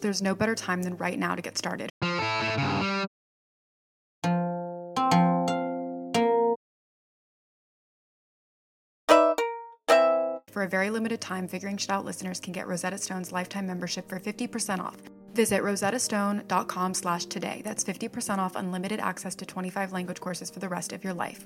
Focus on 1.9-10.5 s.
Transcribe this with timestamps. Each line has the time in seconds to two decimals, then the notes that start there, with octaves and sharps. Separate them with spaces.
2.02 F3
2.18 E4 A4
2.41 A3 E4
2.58 G2 C#3
2.81 G3
4.24 F3
4.96 C4
5.11 F3
5.48 F5
6.14 A#3
9.09 D#4 B4 D5 E5
9.38 A#4
9.89 E3 C4 D#5 E5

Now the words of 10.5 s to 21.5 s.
For a very limited time, Figuring Shit Out listeners can get Rosetta Stone's lifetime membership for 50% off. Visit rosettastone.com slash today. That's 50% off unlimited access to 25 language courses for the rest of your life.